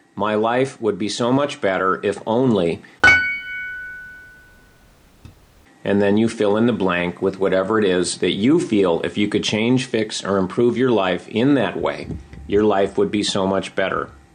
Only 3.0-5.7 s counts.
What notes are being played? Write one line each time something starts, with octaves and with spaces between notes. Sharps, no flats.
F#6 C#7